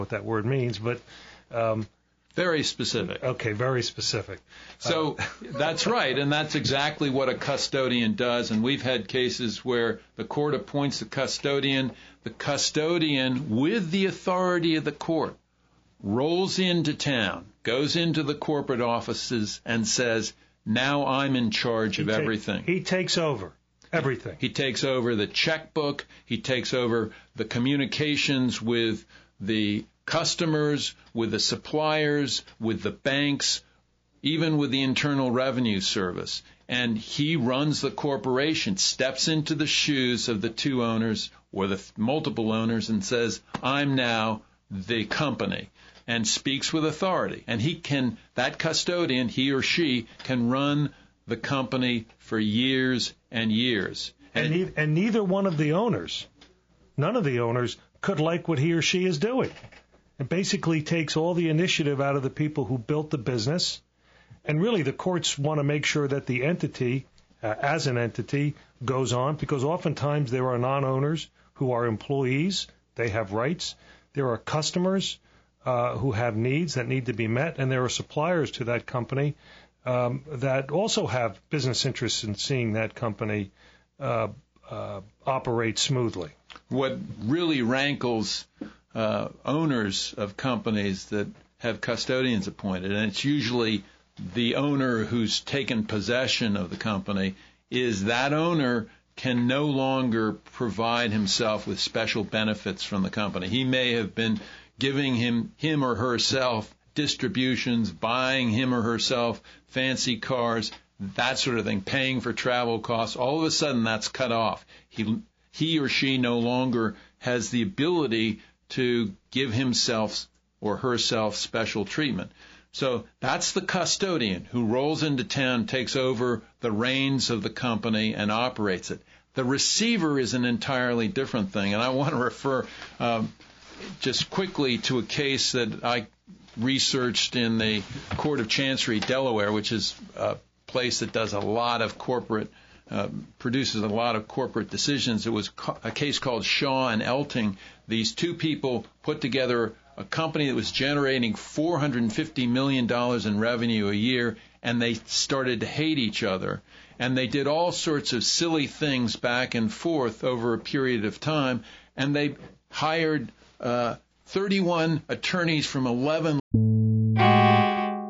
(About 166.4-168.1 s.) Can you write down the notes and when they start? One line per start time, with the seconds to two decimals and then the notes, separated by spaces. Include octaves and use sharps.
166.54 A2
167.17 G#3 F#4 G4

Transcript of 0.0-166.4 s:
what that word means, but um, very specific. Okay, very specific. So uh, that's right, and that's exactly what a custodian does. And we've had cases where the court appoints a custodian. The custodian, with the authority of the court, rolls into town, goes into the corporate offices, and says, "Now I'm in charge he of ta- everything." He takes over. Everything. He takes over the checkbook. He takes over the communications with the customers, with the suppliers, with the banks, even with the Internal Revenue Service. And he runs the corporation, steps into the shoes of the two owners or the multiple owners and says, I'm now the company and speaks with authority. And he can, that custodian, he or she can run the company for years and years. And, and, and neither one of the owners, none of the owners could like what he or she is doing. It basically takes all the initiative out of the people who built the business. And really, the courts want to make sure that the entity, uh, as an entity, goes on because oftentimes there are non owners who are employees, they have rights. There are customers uh, who have needs that need to be met, and there are suppliers to that company um, that also have business interests in seeing that company uh, uh operate smoothly. What really rankles uh, owners of companies that have custodians appointed, and it's usually the owner who's taken possession of the company, is that owner can no longer provide himself with special benefits from the company. He may have been giving him, him or herself distributions, buying him or herself fancy cars, that sort of thing, paying for travel costs. All of a sudden that's cut off. He, he or she no longer has the ability to give himself or herself special treatment. So that's the custodian who rolls into town, takes over the reins of the company and operates it. The receiver is an entirely different thing, and I want to refer um, just quickly to a case that I researched in the Court of Chancery, Delaware, which is a place that does a lot of corporate uh, produces a lot of corporate decisions. It was a case called Shawe and Elting. These two people put together a company that was generating $450 million in revenue a year, and they started to hate each other. And they did all sorts of silly things back and forth over a period of time, and they hired uh, 31 attorneys from 11